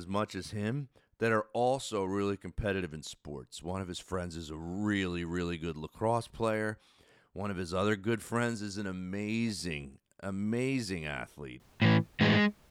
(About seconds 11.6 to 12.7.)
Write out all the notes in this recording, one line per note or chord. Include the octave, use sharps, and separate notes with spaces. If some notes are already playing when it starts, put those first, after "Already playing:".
A2 E3
A2 E3 G#3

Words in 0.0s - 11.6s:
as much as him, that are also really competitive in sports. One of his friends is a really, really good lacrosse player. One of his other good friends is an amazing, amazing athlete.